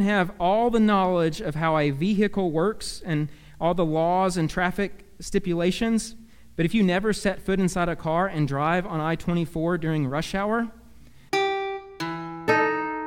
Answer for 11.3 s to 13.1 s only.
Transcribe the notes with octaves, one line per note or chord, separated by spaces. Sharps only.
G4
E3
D#4 A4